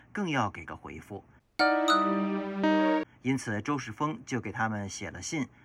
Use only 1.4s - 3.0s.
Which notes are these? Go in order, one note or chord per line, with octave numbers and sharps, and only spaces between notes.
D#4 E4 D5 F#5 F6
G3 D#6 E6 F#6
D#4 A#4 C#5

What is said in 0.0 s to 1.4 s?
更要给个回复。